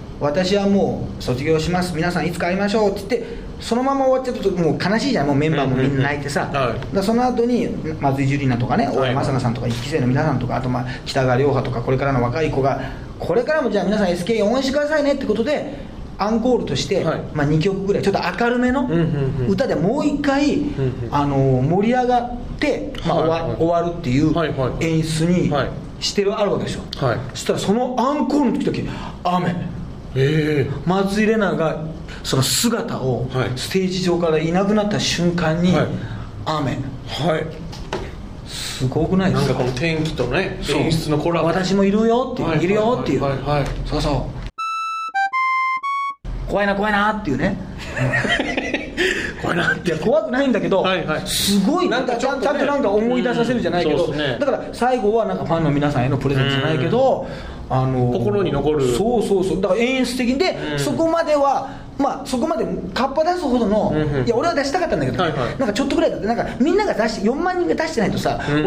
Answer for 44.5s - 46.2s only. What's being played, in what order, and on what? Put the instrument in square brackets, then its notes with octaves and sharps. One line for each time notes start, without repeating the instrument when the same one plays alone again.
[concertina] E6
G5
C6
C#6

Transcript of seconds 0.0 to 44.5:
私はもう卒業します。皆さんいつか会いましょうって言ってそのまま終わっちゃうともう悲しいじゃん。もうメンバーもみんな泣いてさ、だその後に松井樹里奈とかねはい。大山正奈さんとか一期生の皆さんとかあとまあ北川涼波とかこれからの若い子が これからもじゃあ皆さん SK 応援してくださいねってことで アンコールとして、はい。まあ、2曲ぐらいちょっと明るめの 歌でもう一回、あの盛り上がって、まあ終わ終わるっていう演出にはい。してるあるわけですよ、はい。そしたらそのアンコールの時だけ雨。えー、松井玲奈がその姿をはい。ステージ上からいなくなった瞬間にはい。雨。はい。すごくないですか？なんかこの天気とね演出のコラボ。私もいるよっていう、はいいるよっていう、はい。はいはいそうそ